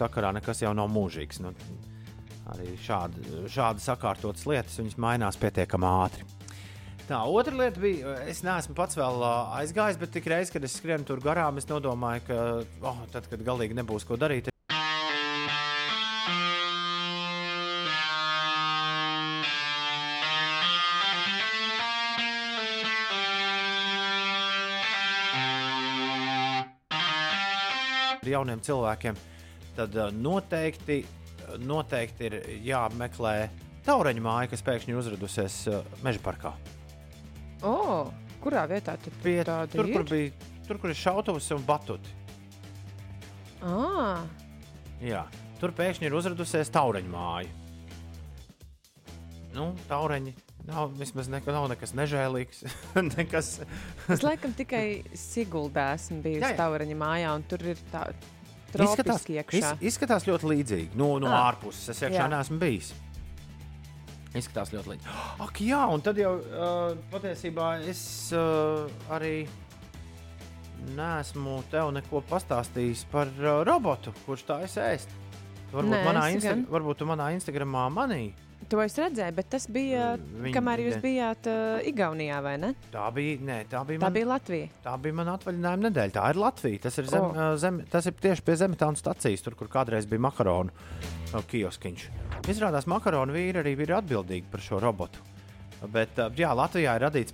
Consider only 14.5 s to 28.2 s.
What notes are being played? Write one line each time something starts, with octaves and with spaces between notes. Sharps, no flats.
D#3
D3
D3
A3
F3
D#3
D3
D#3
F3
G3
F3
G3
A3
A#3
A#3
A3
A3
G3
A3
G3
C3
D#3
F3
D#3
G3
C4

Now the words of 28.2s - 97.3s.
ar jauniem cilvēkiem, tad noteikti, noteikti ir jāapmeklē taureņa māja, kas pēkšņi ir uzradusies meža parkā. O, kurā vietā tad Pie, tāda tur, kur bija, tur, kur ir šautavas un batuti. À, Jā, tur pēkšņi ir uzradusies taureņa māja. Nu, taureņi nav vismaz neko, nav nekas nežēlīgs. nekas, es laikam tikai Siguldā esmu bijusi Jā, jā. Tauraņa mājā, un tur ir tā Izskatās, iz, izskatās ļoti līdzīgi. No, no Ah. ārpuses es iekšā Jā. neesmu bijis. Izskatās ļoti līdzīgi. Ak, jā, un tad jau uh, patiesībā es uh, arī neesmu tev neko pastāstījis par uh, robotu, kurš tā es ēst. Varbūt, Nē, manā, Insta gan. varbūt manā Instagramā manī. To es redzēju, bet tas bija, Viņi- kamēr jūs ne. bijāt uh, Igaunijā, vai ne? Tā bija, nē, tā bija, Tā man, bija Latvija. tā bija mana atvaļinājuma nedēļa. Tā ir Latvija. Tas ir, zem, oh. zem, tas ir tieši pie Zemetāna stācijas, tur, kur kādreiz bija makaronu kioskiņš. Izrādās, makaronu vīri arī ir atbildīgi par šo robotu. Bet jā, Latvijā ir radīts